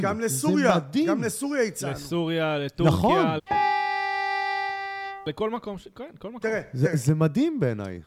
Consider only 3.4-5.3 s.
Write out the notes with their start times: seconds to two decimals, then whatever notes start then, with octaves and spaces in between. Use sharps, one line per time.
3.51 G4 G#5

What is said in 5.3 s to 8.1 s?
לכל מקום, ש- כן, כל מקום. תראה, זה, תראה, זה מדהים בעיניי.